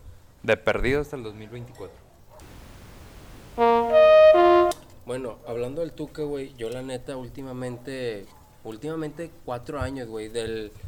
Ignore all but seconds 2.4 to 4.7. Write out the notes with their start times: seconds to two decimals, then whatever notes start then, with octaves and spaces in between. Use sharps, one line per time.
3.59 A#3
3.92 D#5
4.34 F4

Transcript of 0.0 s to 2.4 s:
De perdido hasta el 2024.